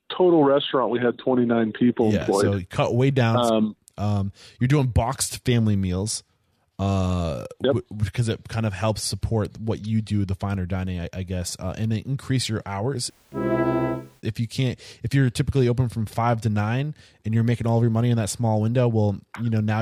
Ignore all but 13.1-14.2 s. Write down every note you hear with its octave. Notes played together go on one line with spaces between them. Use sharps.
C#2 C3 E4